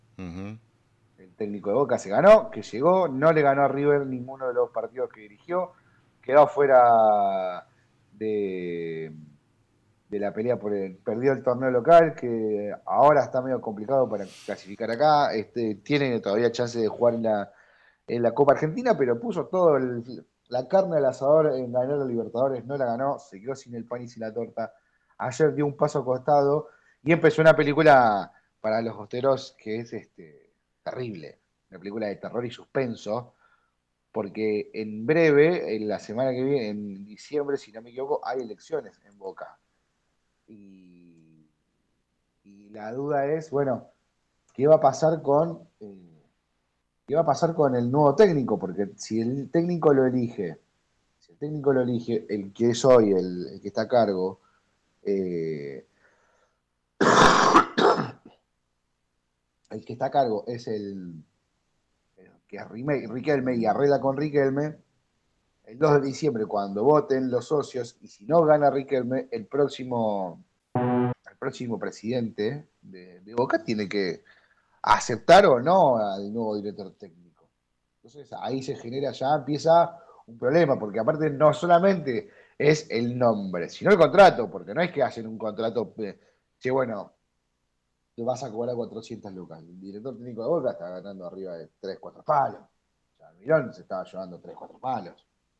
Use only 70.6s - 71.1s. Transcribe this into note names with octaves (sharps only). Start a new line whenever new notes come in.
B2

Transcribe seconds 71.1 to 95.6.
el próximo presidente de, de Boca tiene que aceptar o no al nuevo director técnico. Entonces ahí se genera, ya empieza un problema, porque aparte no solamente es el nombre, sino el contrato, porque no es que hacen un contrato, eh, que bueno, te vas a cobrar 400 lucas. El director técnico de Boca está ganando arriba de 3, 4 palos. Sea, Mirón se estaba llevando 3, 4 palos.